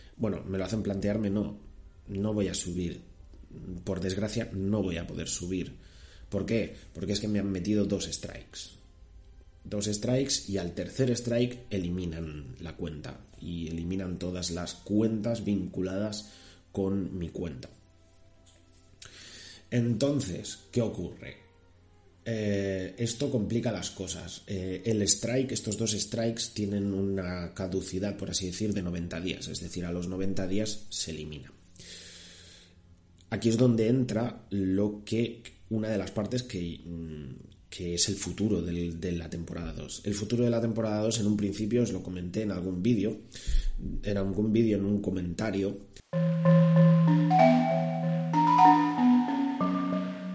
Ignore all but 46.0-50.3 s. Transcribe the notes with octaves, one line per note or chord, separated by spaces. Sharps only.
E3
E3
E3
D4
F#5
B3 E5 G5
E3
E3
D4 A#5
B5
F#5 A#5
D4
B3
C#4
F#3
F#3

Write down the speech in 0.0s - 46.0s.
Bueno, me lo hacen plantearme, no, no voy a subir. Por desgracia, no voy a poder subir. ¿Por qué? Porque es que me han metido dos strikes dos strikes y al tercer strike eliminan la cuenta y eliminan todas las cuentas vinculadas con mi cuenta. Entonces, ¿qué ocurre? Eh, esto complica las cosas. Eh, el strike, estos dos strikes tienen una caducidad, por así decir, de 90 días, es decir, a los 90 días se elimina. Aquí es donde entra lo que una de las partes que, mm, que es el futuro de la temporada 2. El futuro de la temporada 2 en un principio os lo comenté en algún vídeo, en algún vídeo, en un comentario,